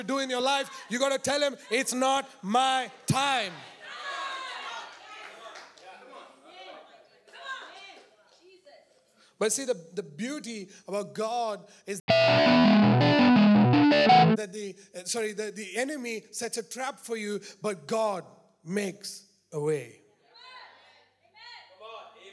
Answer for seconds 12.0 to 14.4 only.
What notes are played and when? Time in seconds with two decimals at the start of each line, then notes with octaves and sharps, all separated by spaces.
12.10 B2 E5
12.28 D4
12.46 B3
12.65 G#3
12.83 B2
13.01 D4
13.19 B3
13.36 G#3
13.55 B2
13.73 D4
13.91 A3 D5
14.09 E3 F#5